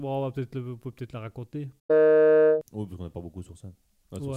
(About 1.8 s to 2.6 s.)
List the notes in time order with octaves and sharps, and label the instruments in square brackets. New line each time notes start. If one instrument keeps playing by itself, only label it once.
[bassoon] D#3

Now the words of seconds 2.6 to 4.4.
Oui, parce qu'on n'est pas beaucoup sur. Enfin, sur Ouais.